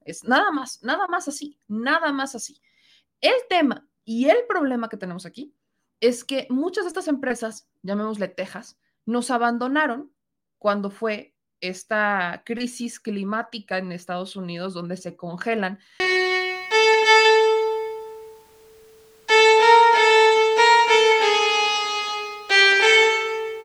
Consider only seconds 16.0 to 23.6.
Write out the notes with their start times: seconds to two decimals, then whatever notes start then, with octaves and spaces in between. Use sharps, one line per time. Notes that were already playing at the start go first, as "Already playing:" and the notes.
Already playing: F#4
16.71 A4
17.04 A4
19.29 A4
19.61 A#4
19.93 A4
20.57 A#4
20.89 A4
21.21 G#4
22.50 G4
22.81 A4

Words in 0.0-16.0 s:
Es nada más, nada más así, nada más así. El tema y el problema que tenemos aquí es que muchas de estas empresas, llamémosle Texas, nos abandonaron cuando fue esta crisis climática en Estados Unidos, donde se congelan